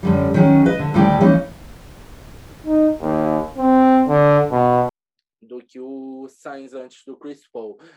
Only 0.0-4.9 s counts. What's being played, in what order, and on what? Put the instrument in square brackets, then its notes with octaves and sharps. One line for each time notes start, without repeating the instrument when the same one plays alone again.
[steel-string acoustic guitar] F#2 D3 G3
D#3 F#3 C#4 G#4
B4 D#5
D3
D2 A2 D#3 G3 E4 G4
E3 A#3 C#4 D#4
[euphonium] D#4
D#2
C4
D3
B2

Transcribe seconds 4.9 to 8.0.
do que o Sainz antes do Chris Paul.